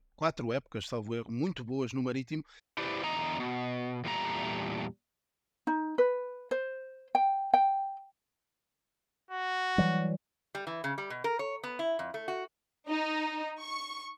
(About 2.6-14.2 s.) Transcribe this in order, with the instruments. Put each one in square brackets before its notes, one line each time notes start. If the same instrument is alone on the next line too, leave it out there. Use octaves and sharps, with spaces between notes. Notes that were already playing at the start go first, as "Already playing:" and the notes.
[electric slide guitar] E4 G4 B4 C5 D5
E2 D3 D#5 A#5
B2
E2 A#2 G3 A3 F4 A#5
[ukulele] D#4
B4
C5
G5
G5
[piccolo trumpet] F#4
[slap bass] E3 F#3 G3
[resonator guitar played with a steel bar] G3
E3
C#3
G3
B2
A#4
C#5
B3
E4
F2
A3
F#4
[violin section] D#4
C#6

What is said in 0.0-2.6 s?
quatro épocas, salvo erro, muito boas no Marítimo,